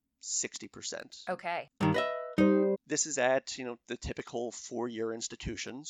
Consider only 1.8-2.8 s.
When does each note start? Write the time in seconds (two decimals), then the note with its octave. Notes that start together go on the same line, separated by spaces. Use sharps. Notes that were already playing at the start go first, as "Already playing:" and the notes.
1.81 G2 D#3
1.94 B4 D#5 E5
2.38 G3 D#4 C5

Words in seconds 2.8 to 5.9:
This is at, you know, the typical four-year institutions.